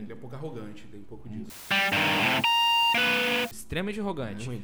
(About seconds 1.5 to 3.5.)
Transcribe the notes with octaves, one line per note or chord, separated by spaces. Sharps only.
G3
G2 D#3
A2 C3
A#5
A#3 B4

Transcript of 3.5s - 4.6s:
Extremamente arrogante. Muito.